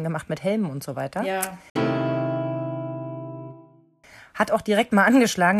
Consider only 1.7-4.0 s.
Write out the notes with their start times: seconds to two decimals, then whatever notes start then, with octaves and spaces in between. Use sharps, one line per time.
1.76 C3 D#3 A3 C#4 E4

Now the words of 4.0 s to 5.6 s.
Hat auch direkt mal angeschlagen.